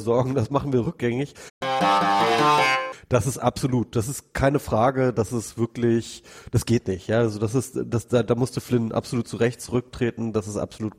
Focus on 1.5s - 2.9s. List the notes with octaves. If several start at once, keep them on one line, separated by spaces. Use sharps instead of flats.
C3
G2
G2
A2
D3
C3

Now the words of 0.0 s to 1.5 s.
Sorgen, das machen wir rückgängig.